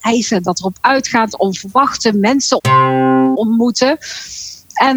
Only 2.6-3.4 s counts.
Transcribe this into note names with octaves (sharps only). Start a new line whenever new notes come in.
C3